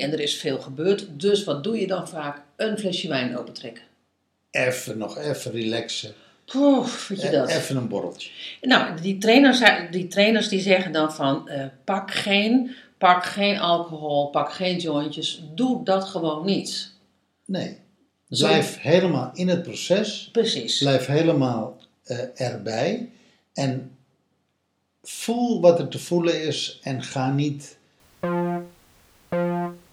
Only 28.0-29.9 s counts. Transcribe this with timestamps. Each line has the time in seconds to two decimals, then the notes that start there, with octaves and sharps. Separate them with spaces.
28.23 F3
29.32 F3